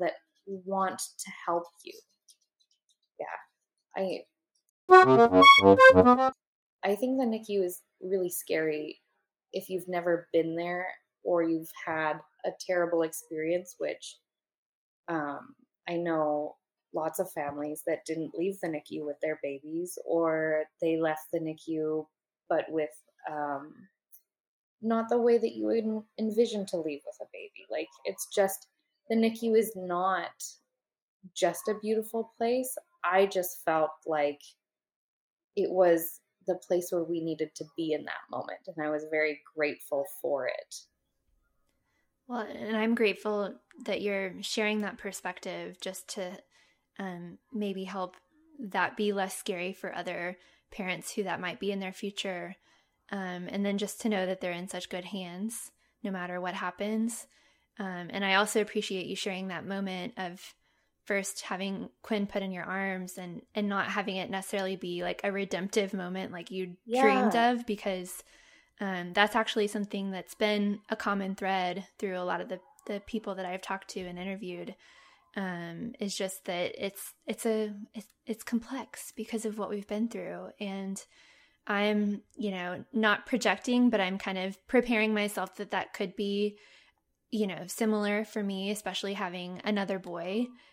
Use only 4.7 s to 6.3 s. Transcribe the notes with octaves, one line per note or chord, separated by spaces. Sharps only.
F#4
C3
A#3
F#2
C#6
G2
C5
F#2
B3
C4